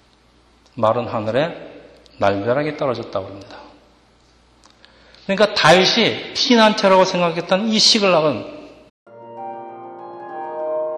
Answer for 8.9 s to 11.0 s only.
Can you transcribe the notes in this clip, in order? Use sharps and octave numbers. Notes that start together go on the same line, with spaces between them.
A#2 F5
A#2
C3 G5
C3
F3
F3
C3 G#5
F4
G#5
D#3 G5
D#3 D#5
D#3 F4
D#3